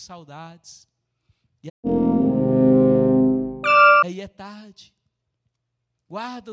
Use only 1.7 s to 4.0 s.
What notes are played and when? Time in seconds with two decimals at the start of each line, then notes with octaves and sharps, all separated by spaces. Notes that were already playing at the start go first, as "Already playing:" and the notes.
1.85 F1 A#3
2.19 G#1 C3
3.64 D5 D6 F6 E7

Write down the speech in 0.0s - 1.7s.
saudades. E